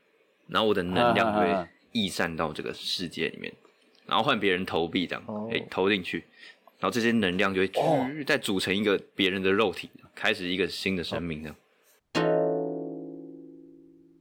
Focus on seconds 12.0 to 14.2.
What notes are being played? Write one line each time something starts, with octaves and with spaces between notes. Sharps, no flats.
E3 C#4 D#4 F4 F#4 A4